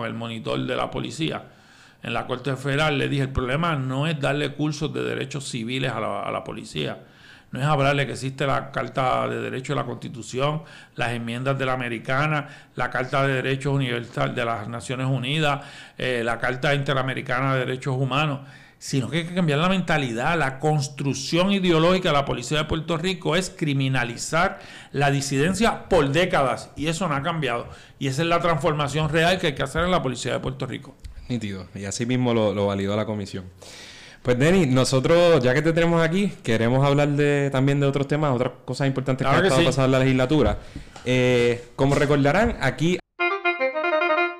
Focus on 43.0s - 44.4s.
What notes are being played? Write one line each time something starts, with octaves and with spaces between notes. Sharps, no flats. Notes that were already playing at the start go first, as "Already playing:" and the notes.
F4
G4
F4
C4
D#4
F4
D#4
F4
D#4
F4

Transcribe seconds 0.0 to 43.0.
el monitor de la policía en la Corte Federal, le dije, el problema no es darle cursos de derechos civiles a la, a la policía, no es hablarle que existe la Carta de Derechos de la Constitución, las enmiendas de la Americana, la Carta de Derechos Universal de las Naciones Unidas, eh, la Carta Interamericana de Derechos Humanos sino que hay que cambiar la mentalidad. La construcción ideológica de la policía de Puerto Rico es criminalizar la disidencia por décadas y eso no ha cambiado. Y esa es la transformación real que hay que hacer en la policía de Puerto Rico. Nítido, y así mismo lo, validó la comisión. Pues Denis, nosotros, ya que te tenemos aquí, queremos hablar de, también de otros temas, otras cosas importantes que han estado pasando en la legislatura. Eh, como recordarán, aquí